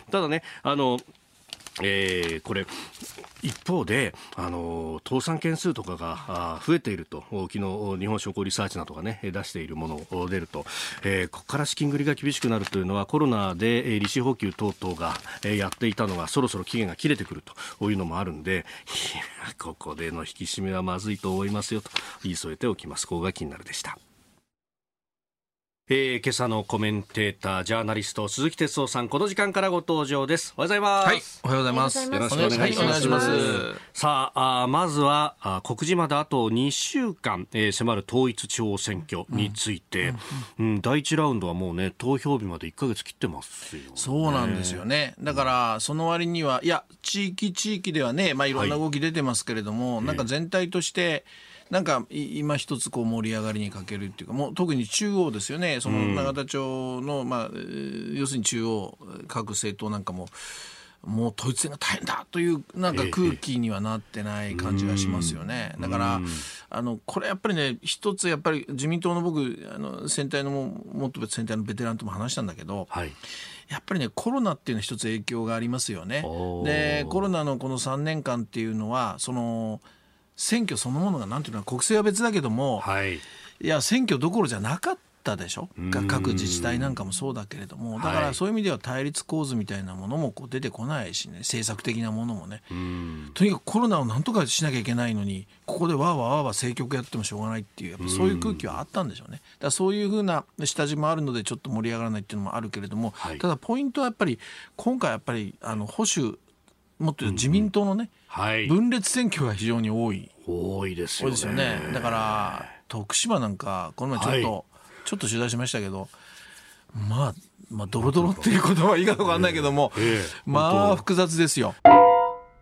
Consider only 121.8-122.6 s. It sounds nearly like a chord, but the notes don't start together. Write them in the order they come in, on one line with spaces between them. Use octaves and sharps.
F5 A#5 B5 B4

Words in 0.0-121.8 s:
ただね、あの、えー、これ、一方で、あの、倒産件数とかが増えていると、昨日、日本商工リサーチなどがね、出しているものを出ると、えー、ここから資金繰りが厳しくなるというのは、コロナで利子補給等々がやっていたのが、そろそろ期限が切れてくるというのもあるんで、ここでの引き締めはまずいと思いますよと言い添えておきます。ここが気になるでした。えー、今朝のコメンテーター、ジャーナリスト、鈴木哲夫さん、この時間からご登場です。おはようございます。はい、おはようございます。よろしくお願いします。はい、ますさああ、まずはあ、告示まであと2週間、えー、迫る統一地方選挙について、うん、うん、第1ラウンドはもうね、投票日まで1か月切ってますよ、ね、そうなんですよね。だから、その割には、いや、地域地域ではね、まあ、いろんな動き出てますけれども、はい、なんか全体として、なんか今一つこう盛り上がりに欠けるっていうかもう特に中央ですよね。その永田町の、まあ、要するに中央各政党なんかももう統一戦が大変だというなんか空気にはなってない感じがしますよね。だから、あの、これやっぱりね、一つやっぱり自民党の僕、あの、選対のも、もっと選対のベテランとも話したんだけど、はい、やっぱりね、コロナっていうのは一つ影響がありますよね。で、コロナのこの3年間っていうのは、その、選挙そのものがなんていうのは国政は別だけども、はい、いや選挙どころじゃなかったでしょ？各自治体なんかもそうだけれども。だからそういう意味では対立構図みたいなものもこう出てこないしね。政策的なものもね。とにかくコロナをなんとかしなきゃいけないのにここでわーわーわーわー政局やってもしょうがないっていうやっぱそういう空気はあったんでしょうね。だからそういうふうな下地もあるのでちょっと盛り上がらないっていうのもあるけれども、はい、ただポイントはやっぱり今回やっぱりあの保守もっと自民党のね、うんはい、分裂選挙が非常に多い。多いですよね。多いですよね。だから、徳島なんか、この前ちょっと、はい、ちょっと取材しましたけど、まあ、まあ、ドロドロっていう言葉はいいかわかんないけども、ええ、まあ、複雑ですよ。